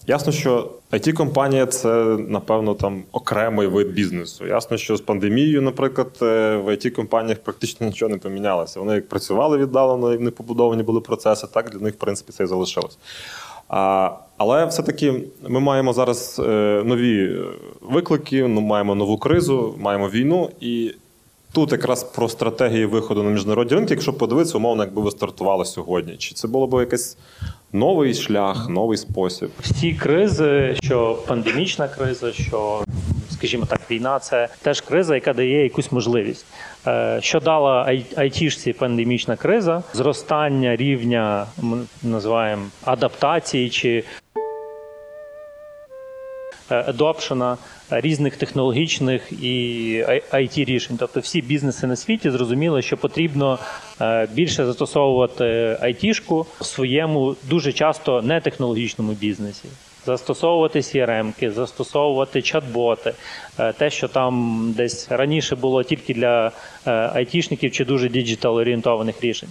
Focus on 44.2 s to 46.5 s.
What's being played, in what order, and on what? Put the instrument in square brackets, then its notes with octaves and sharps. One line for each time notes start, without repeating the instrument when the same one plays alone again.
[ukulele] A4 [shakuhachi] D5
[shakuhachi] C5